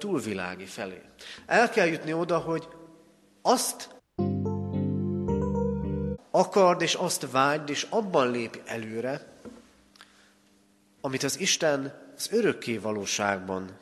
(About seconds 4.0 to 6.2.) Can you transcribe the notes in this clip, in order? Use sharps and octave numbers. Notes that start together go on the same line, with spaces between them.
G2 D3 G3 C4 F4
A4
G2 D3 G3 C4
D#2 D3 G3 A#4
B4
A#4
D#2 D3 G3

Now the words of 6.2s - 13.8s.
akard és azt vágyd, és abban lép előre, amit az Isten az örökké valóságban